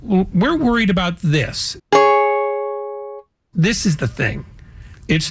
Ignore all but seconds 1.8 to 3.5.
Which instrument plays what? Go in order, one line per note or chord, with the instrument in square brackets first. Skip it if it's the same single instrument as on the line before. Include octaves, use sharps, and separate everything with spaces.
[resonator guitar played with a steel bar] G#4 C#5